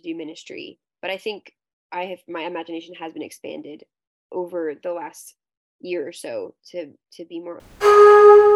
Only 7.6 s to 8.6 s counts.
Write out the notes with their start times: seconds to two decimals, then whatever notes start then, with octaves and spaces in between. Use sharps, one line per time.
7.81 G#4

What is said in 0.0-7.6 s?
do ministry. But i think i have my imagination has been expanded over the last year or so to to be more